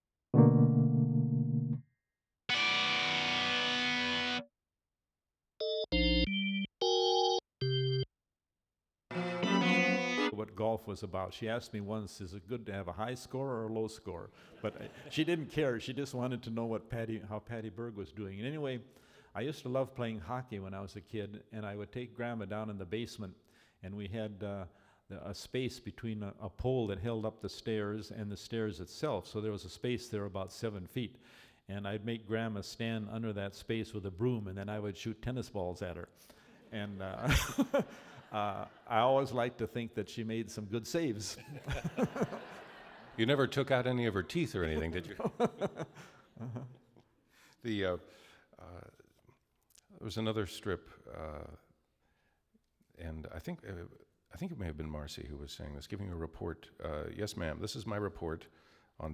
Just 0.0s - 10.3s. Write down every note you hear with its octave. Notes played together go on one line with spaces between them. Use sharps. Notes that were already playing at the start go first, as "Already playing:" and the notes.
B2 D3 A3 A#3
B3 D5
A4 D#5
A#1 F3 D4 D#4 C5
G3
F#4 A#4 G5 G#5
C3 G4
A#2 F3
F#3 G3 A3 A#3 C#4 A4 B5
F3 B3
A#3 D4 G#4